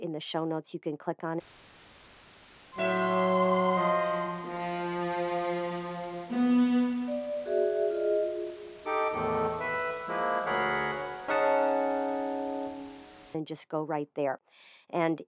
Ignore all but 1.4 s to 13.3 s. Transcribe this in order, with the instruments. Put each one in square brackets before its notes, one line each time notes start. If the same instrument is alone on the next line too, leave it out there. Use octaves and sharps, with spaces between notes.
[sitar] A2 E5 [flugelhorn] F#3 [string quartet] C6
[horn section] F3 D#5
[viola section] F3
B3
[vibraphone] D5
F#4 G#4 D5 E5
F4 G#4 D#5
[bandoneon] D#4 G4 A4 D6
E2 A2 D#3 A4
B4 E5
F3 G#3 A#3 E4
D2 G#4 A#4 C#5 F#5 B5
[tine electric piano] C#4 D#4 G#4 F#5 A5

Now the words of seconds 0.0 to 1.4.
in the show notes you can click on